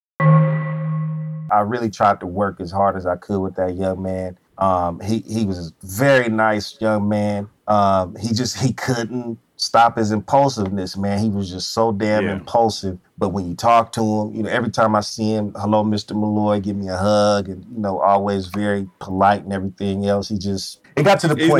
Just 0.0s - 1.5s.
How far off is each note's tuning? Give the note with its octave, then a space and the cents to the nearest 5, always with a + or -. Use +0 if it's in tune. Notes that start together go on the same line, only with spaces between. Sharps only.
D#3 +10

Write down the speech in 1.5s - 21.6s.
I really tried to work as hard as I could with that young man. Um, he he was a very nice young man. Um, he just he couldn't stop his impulsiveness, man. He was just so damn yeah. impulsive. But when you talk to him, you know, every time I see him, hello, Mr. Malloy, give me a hug, and you know, always very polite and everything else. He just it got to the He's point.